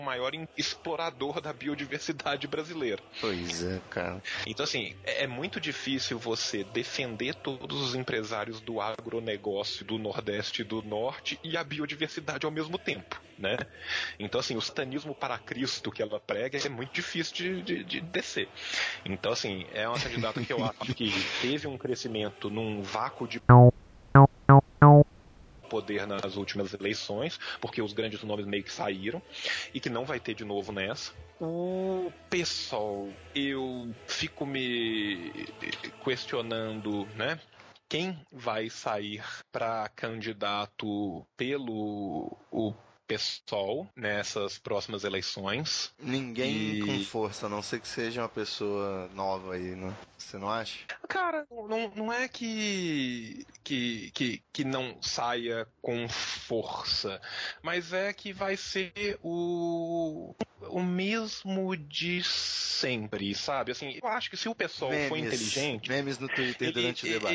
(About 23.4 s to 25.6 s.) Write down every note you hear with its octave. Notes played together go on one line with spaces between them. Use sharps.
B2
C#3
C#3
D3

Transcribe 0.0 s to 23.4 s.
o maior explorador da biodiversidade brasileira. Pois é, cara. Então, assim, é é muito difícil você defender todos os empresários do agronegócio do Nordeste e do Norte e a biodiversidade ao mesmo tempo, né? Então, assim, o satanismo para Cristo que ela prega é muito difícil de, de, de descer. Então, assim, é uma candidata que eu acho que teve um crescimento num vácuo de